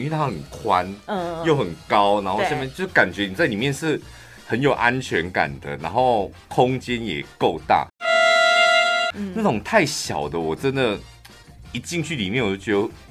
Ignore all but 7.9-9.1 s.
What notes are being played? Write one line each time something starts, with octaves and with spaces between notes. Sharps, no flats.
E5 F5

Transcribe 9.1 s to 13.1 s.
嗯。那种太小的，我真的，一进去里面我就觉得